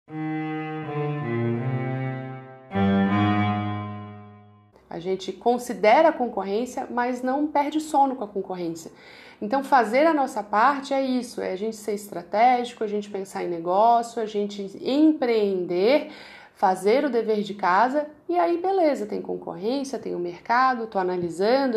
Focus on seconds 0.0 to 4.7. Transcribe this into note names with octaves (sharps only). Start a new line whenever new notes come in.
D#3
D3
A#2
C3
G2 G3
G#2 G#3